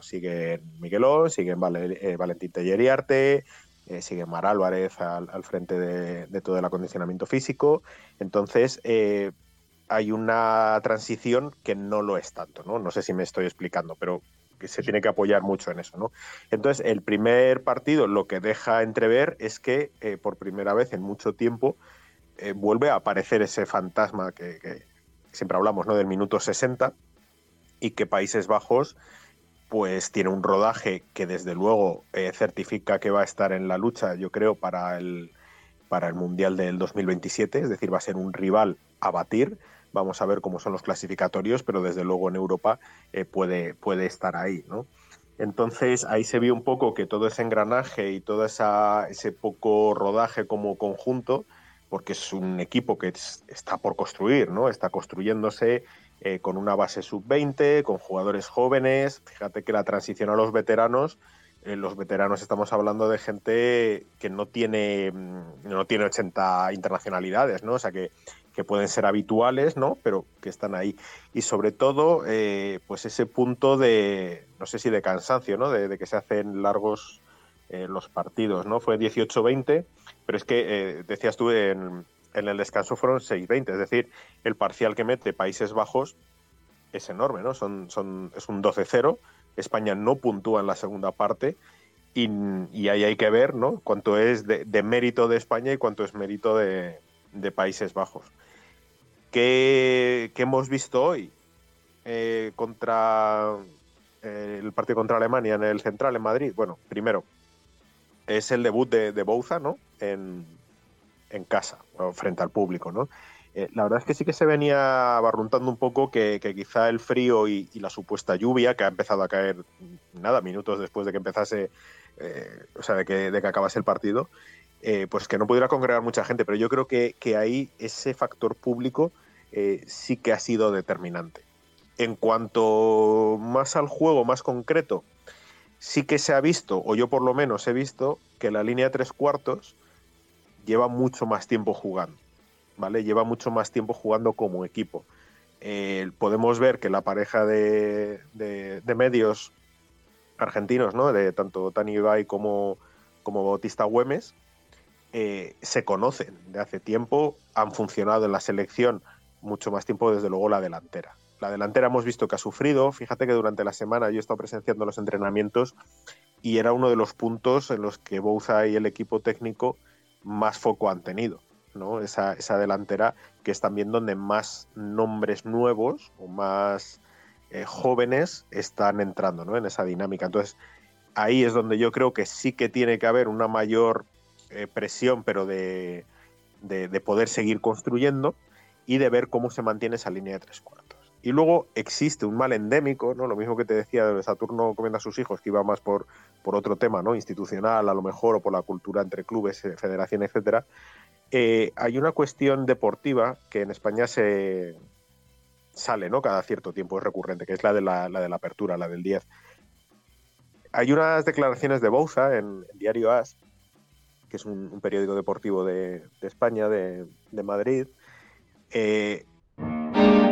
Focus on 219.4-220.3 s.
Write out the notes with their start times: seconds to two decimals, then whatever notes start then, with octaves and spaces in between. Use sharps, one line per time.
219.58 D#2
219.94 G3 G#3 A#3 D4 D#4 G4